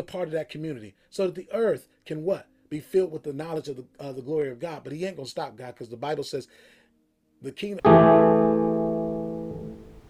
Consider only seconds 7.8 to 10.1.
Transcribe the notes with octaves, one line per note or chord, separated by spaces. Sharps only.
E3 A3 G4 G#4